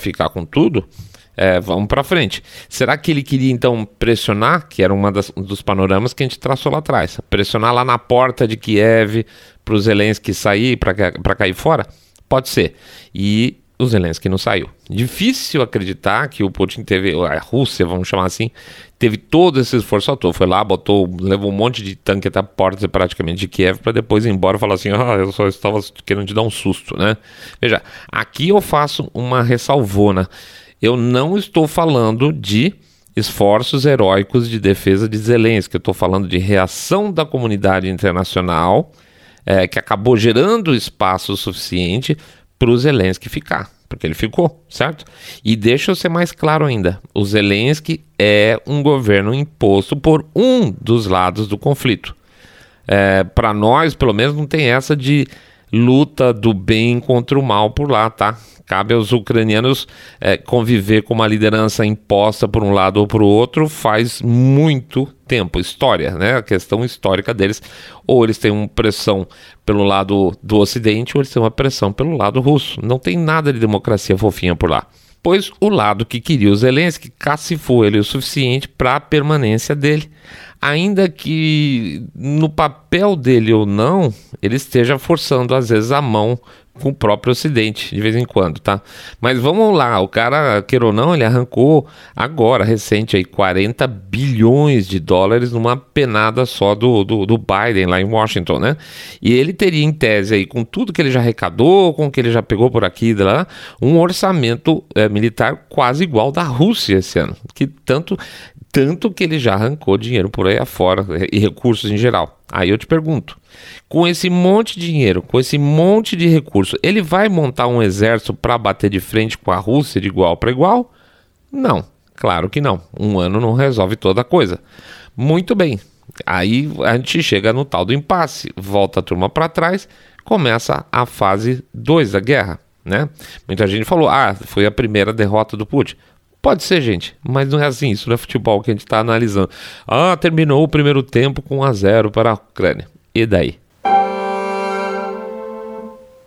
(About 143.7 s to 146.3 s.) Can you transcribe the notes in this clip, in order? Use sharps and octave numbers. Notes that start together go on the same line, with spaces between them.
G3 A3 C5 G5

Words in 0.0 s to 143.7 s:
ficar com tudo, é, vamos para frente. Será que ele queria então pressionar, que era das, um dos panoramas que a gente traçou lá atrás, pressionar lá na porta de Kiev para os Zelensky sair, para cair fora? Pode ser. E o Zelensky não saiu. Difícil acreditar que o Putin teve, a Rússia, vamos chamar assim, teve todo esse esforço à toa. Foi lá, botou, levou um monte de tanque até a porta praticamente de Kiev para depois ir embora e falar assim: ah, eu só estava querendo te dar um susto, né? Veja, aqui eu faço uma ressalvona. Eu não estou falando de esforços heróicos de defesa de Zelensky, eu estou falando de reação da comunidade internacional. É, que acabou gerando espaço suficiente para o Zelensky ficar, porque ele ficou, certo? E deixa eu ser mais claro ainda: o Zelensky é um governo imposto por um dos lados do conflito. É, para nós, pelo menos, não tem essa de luta do bem contra o mal por lá, tá? Cabe aos ucranianos é, conviver com uma liderança imposta por um lado ou por outro faz muito tempo. História, né? A questão histórica deles. Ou eles têm uma pressão pelo lado do Ocidente, ou eles têm uma pressão pelo lado russo. Não tem nada de democracia fofinha por lá. Pois o lado que queria o Zelensky cacifou ele o suficiente para a permanência dele. Ainda que no papel dele ou não, ele esteja forçando às vezes a mão com o próprio Ocidente, de vez em quando, tá? Mas vamos lá, o cara, queira ou não, ele arrancou agora, recente, aí, 40 bilhões de dólares numa penada só do, do, do, Biden lá em Washington, né? E ele teria, em tese, aí, com tudo que ele já arrecadou, com o que ele já pegou por aqui lá, um orçamento é, militar quase igual da Rússia esse ano, que tanto tanto que ele já arrancou dinheiro por aí afora e recursos em geral. Aí eu te pergunto, com esse monte de dinheiro, com esse monte de recurso, ele vai montar um exército para bater de frente com a Rússia de igual para igual? Não, claro que não. Um ano não resolve toda a coisa. Muito bem. Aí a gente chega no tal do impasse, volta a turma para trás, começa a fase 2 da guerra, né? Muita gente falou: "Ah, foi a primeira derrota do Putin". Pode ser, gente, mas não é assim, isso não é futebol que a gente está analisando. Ah, terminou o primeiro tempo com 1 a 0 para a Ucrânia. E daí,